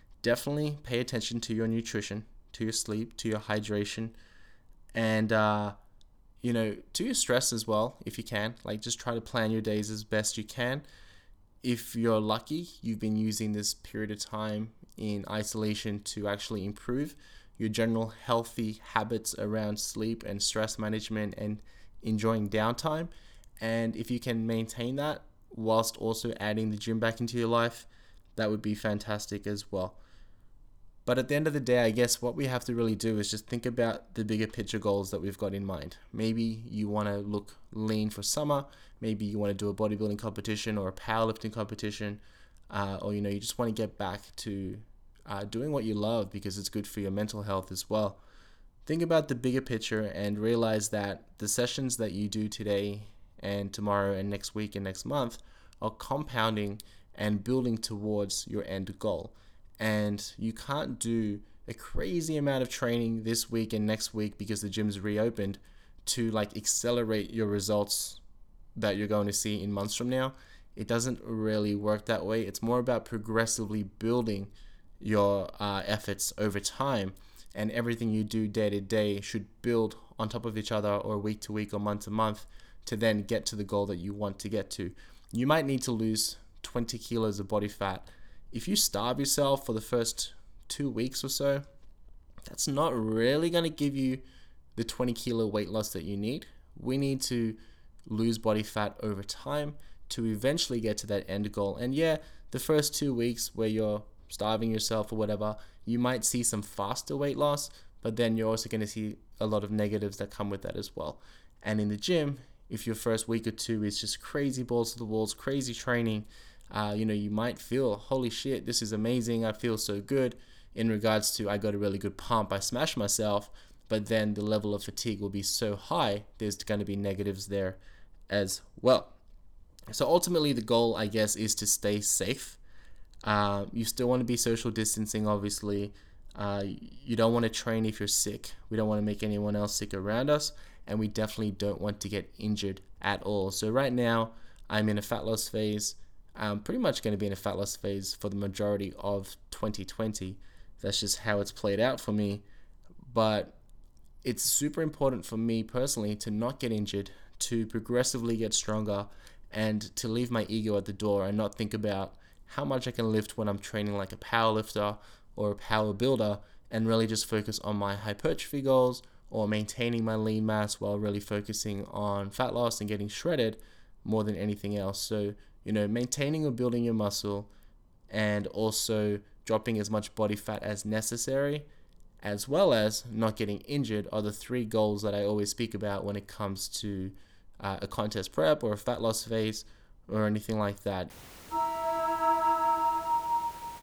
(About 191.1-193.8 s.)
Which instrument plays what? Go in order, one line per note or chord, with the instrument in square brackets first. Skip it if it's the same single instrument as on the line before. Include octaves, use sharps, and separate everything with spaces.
[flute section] E4 E6 [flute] A#5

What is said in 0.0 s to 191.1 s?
definitely pay attention to your nutrition, to your sleep, to your hydration, and uh, you know, to your stress as well, if you can. Like, just try to plan your days as best you can. If you're lucky, you've been using this period of time in isolation to actually improve your general healthy habits around sleep and stress management and enjoying downtime. And if you can maintain that, whilst also adding the gym back into your life, that would be fantastic as well. But at the end of the day, I guess what we have to really do is just think about the bigger picture goals that we've got in mind. Maybe you want to look lean for summer. Maybe you want to do a bodybuilding competition or a powerlifting competition. Uh, or, you know, you just want to get back to uh, doing what you love because it's good for your mental health as well. Think about the bigger picture and realize that the sessions that you do today and tomorrow and next week and next month are compounding and building towards your end goal. And you can't do a crazy amount of training this week and next week because the gym's reopened to like accelerate your results that you're going to see in months from now. It doesn't really work that way. It's more about progressively building your uh, efforts over time, and everything you do day to day should build on top of each other, or week to week, or month to month, to then get to the goal that you want to get to. You might need to lose 20 kilos of body fat. If you starve yourself for the first two weeks or so, that's not really going to give you the 20 kilo weight loss that you need. We need to lose body fat over time to eventually get to that end goal. And yeah, the first two weeks where you're starving yourself or whatever, you might see some faster weight loss, but then you're also going to see a lot of negatives that come with that as well. And in the gym, if your first week or two is just crazy balls to the walls, crazy training, uh, you know, you might feel, holy shit, this is amazing. I feel so good in regards to I got a really good pump, I smashed myself, but then the level of fatigue will be so high, there's going to be negatives there as well. So ultimately, the goal, I guess, is to stay safe. Uh, you still want to be social distancing, obviously. Uh, you don't want to train if you're sick. We don't want to make anyone else sick around us, and we definitely don't want to get injured at all. So right now, I'm in a fat loss phase. I'm pretty much going to be in a fat loss phase for the majority of 2020. That's just how it's played out for me. But it's super important for me personally to not get injured, to progressively get stronger, and to leave my ego at the door and not think about how much I can lift when I'm training like a power lifter or a power builder and really just focus on my hypertrophy goals or maintaining my lean mass while really focusing on fat loss and getting shredded more than anything else. So, you know, maintaining or building your muscle and also dropping as much body fat as necessary, as well as not getting injured, are the three goals that I always speak about when it comes to uh, a contest prep or a fat loss phase or anything like that.